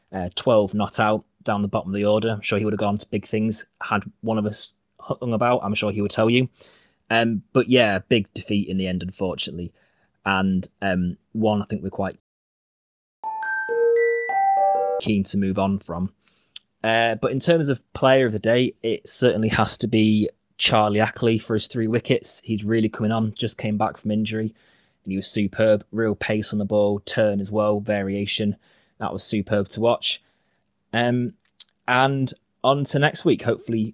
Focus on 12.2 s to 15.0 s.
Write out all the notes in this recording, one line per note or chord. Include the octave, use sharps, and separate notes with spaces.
A5
G6
A#4
B6
G5
D5
B4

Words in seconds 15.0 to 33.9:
keen to move on from. Uh, but in terms of player of the day, it certainly has to be Charlie Ackley for his three wickets. He's really coming on. Just came back from injury, and he was superb. Real pace on the ball, turn as well, variation. That was superb to watch. Um, and on to next week. Hopefully,